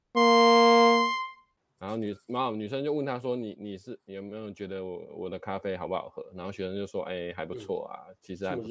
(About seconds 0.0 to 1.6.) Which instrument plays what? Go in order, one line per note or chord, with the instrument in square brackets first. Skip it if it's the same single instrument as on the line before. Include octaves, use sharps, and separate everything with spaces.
[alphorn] A#3 [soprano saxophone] C6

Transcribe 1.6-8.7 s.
然后女，然后女生就问他说：“你你是你有没有觉得我我的咖啡好不好喝？”然后学生就说：“哎，还不错啊，嗯、其实还不错。